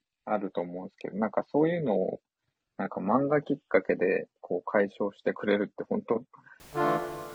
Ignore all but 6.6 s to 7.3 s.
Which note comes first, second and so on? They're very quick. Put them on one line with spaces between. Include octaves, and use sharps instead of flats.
D3 F4 D4 A3 E3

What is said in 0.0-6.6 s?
あると思うんですけど、なんかそういうのを、なんか漫画きっかけで、こう解消してくれるって本当、